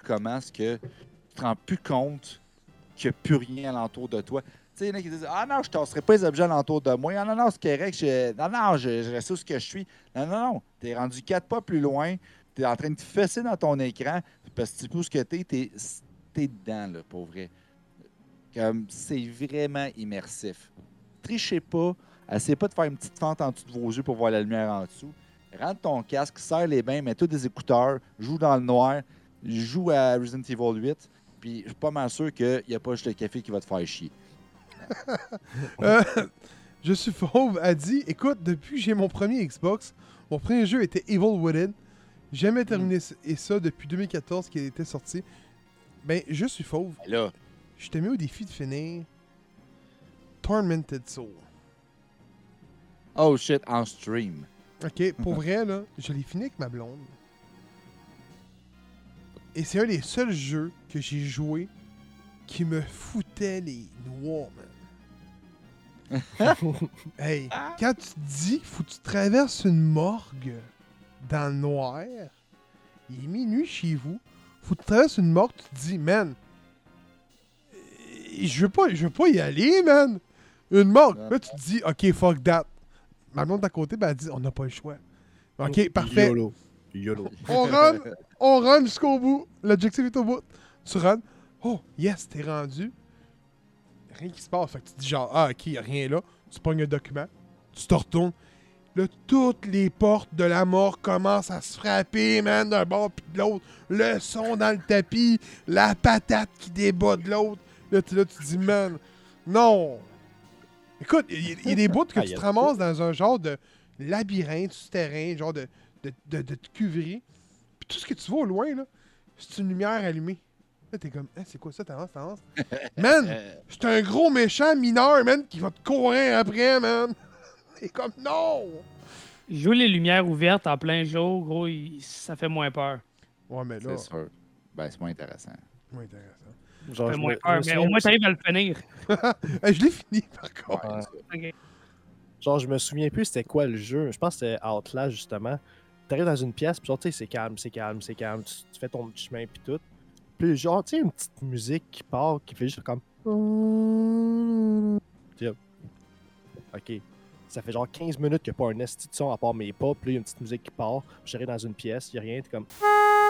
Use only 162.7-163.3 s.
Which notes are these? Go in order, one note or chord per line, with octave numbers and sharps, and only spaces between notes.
G#4